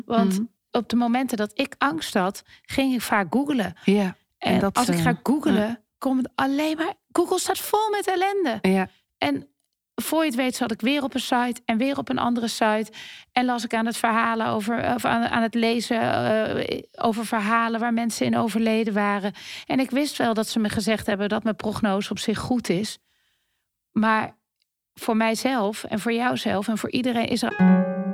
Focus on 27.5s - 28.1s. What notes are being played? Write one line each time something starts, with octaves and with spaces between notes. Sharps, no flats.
G#4
F#3
G3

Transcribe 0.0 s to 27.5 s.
Want mhm. op de momenten dat ik angst had, ging ik vaak googelen. ja, En, En dat, als ik ga googelen, komt het alleen maar... Google staat vol met ellende. ja, En voor je het weet zat ik weer op een site en weer op een andere site. En las ik aan het verhalen over, of aan, aan het lezen eh, over verhalen waar mensen in overleden waren. En ik wist wel dat ze me gezegd hebben dat mijn prognose op zich goed is. Maar voor mijzelf en voor jouzelf en voor iedereen is er